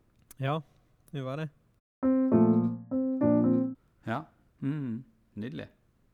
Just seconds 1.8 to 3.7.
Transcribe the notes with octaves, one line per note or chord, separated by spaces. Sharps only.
C4
A#2 F3 A3
C4
A#2 F3 D4
C4